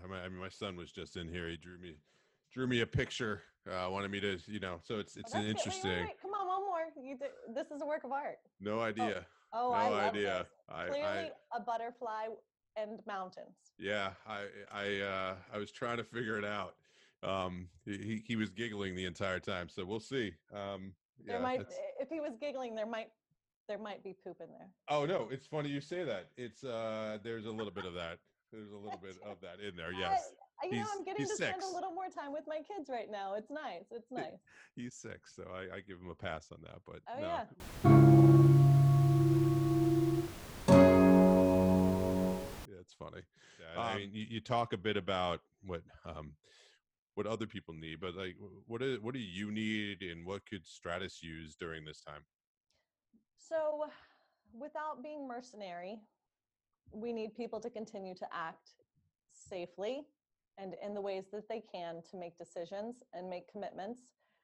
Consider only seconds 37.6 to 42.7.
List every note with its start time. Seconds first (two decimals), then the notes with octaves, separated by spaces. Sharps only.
37.84 G#2 C#3 E4 F4 F5 C#6
40.68 F#2 G#4 C#5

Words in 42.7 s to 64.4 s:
it's funny. I mean, you, you talk a bit about what um, what other people need, but like, wh- what do what do you need, and what could Stratis use during this time? So, without being mercenary, we need people to continue to act safely and in the ways that they can to make decisions and make commitments.